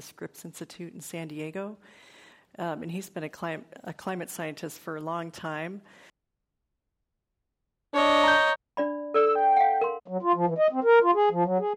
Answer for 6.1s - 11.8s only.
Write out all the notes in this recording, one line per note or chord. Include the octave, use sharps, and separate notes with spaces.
D4 C#5 D#5
A#5 G6
D4 D5 B5
A4 D5 E6
G5
F5 F#5
A#4 C6
F#3
F4
F3
E3
D#5
C4
A#4
F4
G#4
F3
F#3
G#4